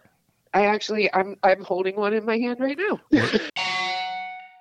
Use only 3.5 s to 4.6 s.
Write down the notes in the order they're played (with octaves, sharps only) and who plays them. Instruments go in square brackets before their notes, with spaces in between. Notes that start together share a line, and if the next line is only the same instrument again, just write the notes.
[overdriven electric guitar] F#5 A#5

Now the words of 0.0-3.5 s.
I actually, I'm I'm holding one in my hand right now.